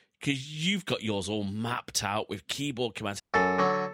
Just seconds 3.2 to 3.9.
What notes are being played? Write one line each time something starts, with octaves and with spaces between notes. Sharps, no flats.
F#2 A4
D3 F#3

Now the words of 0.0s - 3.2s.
because you've got yours all mapped out with keyboard commands.